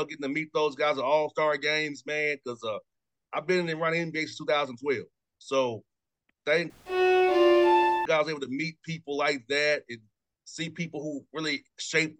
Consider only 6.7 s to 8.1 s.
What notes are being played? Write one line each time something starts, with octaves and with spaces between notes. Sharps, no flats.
F#4
F4 D5
A5